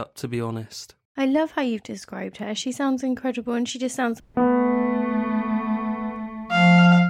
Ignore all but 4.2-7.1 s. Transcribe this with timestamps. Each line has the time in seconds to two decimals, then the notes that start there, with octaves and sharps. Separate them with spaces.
4.37 A3 B3
6.51 F3 F5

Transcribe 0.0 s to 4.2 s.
up, to be honest. I love how you've described her. She sounds incredible and she just sounds